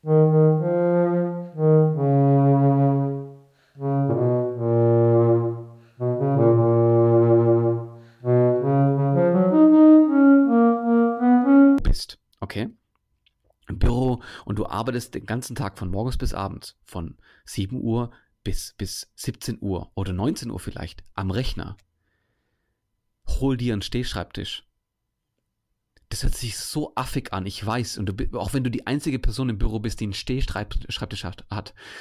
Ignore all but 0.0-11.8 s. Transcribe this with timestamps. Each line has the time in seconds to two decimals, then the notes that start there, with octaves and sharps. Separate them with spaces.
0.06 D#3
0.30 D#3
0.55 F3
1.55 D#3
1.91 C#3
3.77 C#3
4.09 A#2
4.13 B2
4.51 A#2
5.99 B2
6.19 C#3
6.37 A#2
6.55 A#2
8.23 B2
8.59 C#3
8.96 C#3
9.15 F3
9.33 F#3
9.52 D#4
9.70 D#4
10.07 C#4
10.45 A#3
10.81 A#3
11.19 B3
11.44 C#4